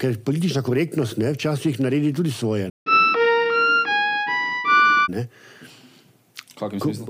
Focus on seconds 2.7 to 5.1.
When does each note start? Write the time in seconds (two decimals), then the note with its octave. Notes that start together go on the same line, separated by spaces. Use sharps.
2.88 E6
3.17 A#4 A#5
3.52 F6
3.88 G#5
4.28 B5
4.66 D6 F#6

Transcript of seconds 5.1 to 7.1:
Ne. Ko,